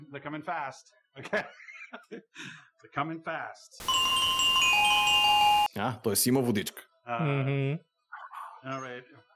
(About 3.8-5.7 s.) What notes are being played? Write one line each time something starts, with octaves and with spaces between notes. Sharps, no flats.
C6
F7
C6
G7
C6
C6 F7
C6
D#7
G#5
G7
C6
C6 F7
G#5
G#5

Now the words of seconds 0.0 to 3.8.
They're coming fast. Okay, they're coming fast.